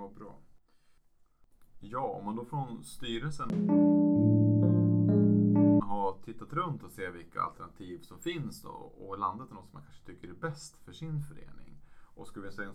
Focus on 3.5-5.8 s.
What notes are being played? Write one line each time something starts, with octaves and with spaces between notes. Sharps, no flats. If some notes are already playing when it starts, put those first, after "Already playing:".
Already playing: F3 G#3
D4
A2
F3
G#3
D4